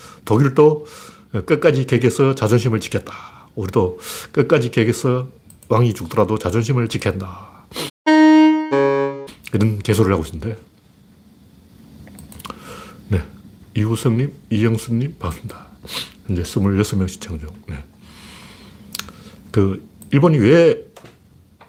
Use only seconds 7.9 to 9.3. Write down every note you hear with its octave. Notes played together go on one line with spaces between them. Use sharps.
D#4
C#3